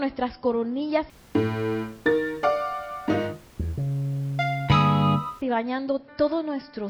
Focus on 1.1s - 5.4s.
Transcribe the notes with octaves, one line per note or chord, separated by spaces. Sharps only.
A2
D#3 A#4 A6
D5 F5 F#5 D6
G#2 D#3 D#4 F4
E2
C#3
F5
G2 D3 A#3 G#4 B5 D#6 E6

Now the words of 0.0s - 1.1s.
nuestras coronillas